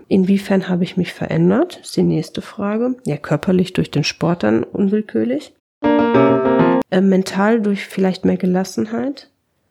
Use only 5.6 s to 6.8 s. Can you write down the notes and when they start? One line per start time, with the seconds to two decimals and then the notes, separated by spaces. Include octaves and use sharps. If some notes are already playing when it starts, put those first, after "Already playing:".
5.83 A#3 D4
5.99 A#3
6.14 C3 C#4
6.29 C3
6.44 A#3 C4
6.59 F3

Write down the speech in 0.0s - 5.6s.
Inwiefern habe ich mich verändert? Ist die nächste Frage. Ja, körperlich durch den Sport dann unwillkürlich.